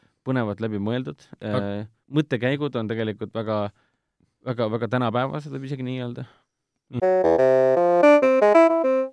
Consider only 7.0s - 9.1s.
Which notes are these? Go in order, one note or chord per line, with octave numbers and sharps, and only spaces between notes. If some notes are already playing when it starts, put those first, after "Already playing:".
F#3
E2
C3
F3
D4
C4
G#3
E4
E4
C4